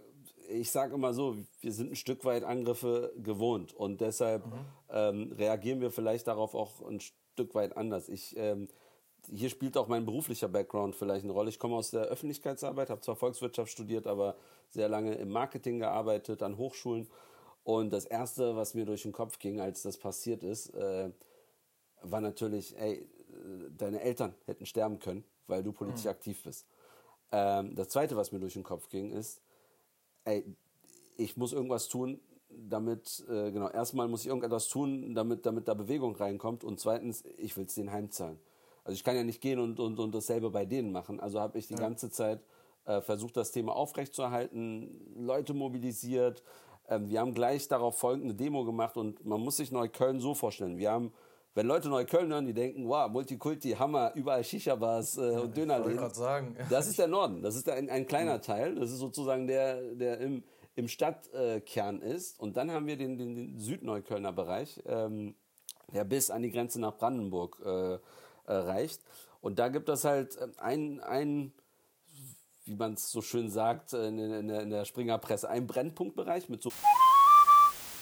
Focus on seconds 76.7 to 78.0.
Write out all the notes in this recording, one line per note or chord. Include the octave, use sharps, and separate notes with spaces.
G#5
B5
C6
C#6
D6
D6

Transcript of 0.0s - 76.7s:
ich sage immer so, wir sind ein Stück weit Angriffe gewohnt und deshalb mhm. ähm, reagieren wir vielleicht darauf auch ein Stück weit anders. Ich, ähm, hier spielt auch mein beruflicher Background vielleicht eine Rolle. Ich komme aus der Öffentlichkeitsarbeit, habe zwar Volkswirtschaft studiert, aber sehr lange im Marketing gearbeitet, an Hochschulen. Und das Erste, was mir durch den Kopf ging, als das passiert ist, äh, war natürlich, ey, deine Eltern hätten sterben können, weil du politisch mhm. aktiv bist. Ähm, das Zweite, was mir durch den Kopf ging, ist, ey, ich muss irgendwas tun, damit, äh, genau, erstmal muss ich irgendetwas tun, damit, damit da Bewegung reinkommt und zweitens, ich will es denen heimzahlen. Also ich kann ja nicht gehen und, und, und dasselbe bei denen machen. Also habe ich die ja. ganze Zeit äh, versucht, das Thema aufrechtzuerhalten, Leute mobilisiert. Ähm, wir haben gleich darauf folgende Demo gemacht und man muss sich Neukölln so vorstellen. Wir haben wenn Leute Neukölln hören, die denken, wow, Multikulti, Hammer, überall Shisha-Bars äh, und Dönerläden. Ich sagen. Das ist der Norden, das ist ein, ein kleiner Teil, das ist sozusagen der, der im, im Stadtkern äh, ist. Und dann haben wir den, den, den Südneuköllner Bereich, ähm, der bis an die Grenze nach Brandenburg äh, äh, reicht. Und da gibt es halt ein, ein wie man es so schön sagt, in, in, in, der Springerpresse, ein Brennpunktbereich mit so